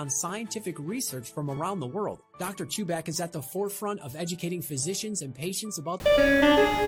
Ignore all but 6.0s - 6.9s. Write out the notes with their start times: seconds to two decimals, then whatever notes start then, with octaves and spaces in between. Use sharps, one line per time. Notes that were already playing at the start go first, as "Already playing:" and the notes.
6.05 D5
6.17 C#4
6.42 D4
6.57 G#4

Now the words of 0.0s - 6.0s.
on scientific research from around the world. Dr. Chuback is at the forefront of educating physicians and patients about